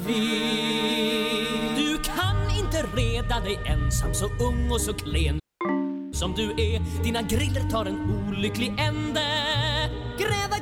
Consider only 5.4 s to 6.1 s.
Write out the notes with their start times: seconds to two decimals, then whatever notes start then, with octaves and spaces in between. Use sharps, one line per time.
5.61 F4
5.65 G3
5.69 C#4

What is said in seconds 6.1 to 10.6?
som du är. Dina griller tar en olycklig ände. Gräva